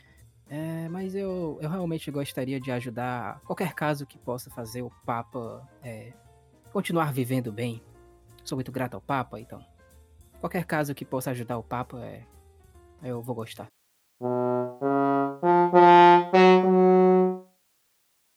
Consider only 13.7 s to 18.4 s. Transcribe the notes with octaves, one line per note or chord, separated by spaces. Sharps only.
B2
C#3
F3
F3
F#3
F#3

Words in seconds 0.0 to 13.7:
É, mas eu, eu realmente gostaria de ajudar qualquer caso que possa fazer o Papa é, continuar vivendo bem. Sou muito grato ao Papa, então. Qualquer caso que possa ajudar o Papa, é, eu vou gostar.